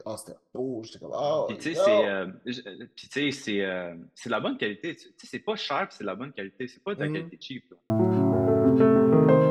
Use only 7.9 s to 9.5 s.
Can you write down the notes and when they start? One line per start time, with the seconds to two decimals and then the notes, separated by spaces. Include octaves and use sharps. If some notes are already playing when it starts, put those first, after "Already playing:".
Already playing: A2
7.99 F#3
8.16 C#3
8.32 F#2
8.47 A3
8.64 C3
8.80 A3
8.96 C3
9.12 D#3
9.29 C5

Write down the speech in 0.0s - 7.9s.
Oh, c'était beau. J'étais comme, oh, Puis tu sais, c'est euh, puis, tu sais, c'est euh, c'est de la bonne qualité. Tu sais, c'est pas cher, puis c'est de la bonne qualité. C'est pas de la Mhm. qualité cheap. là.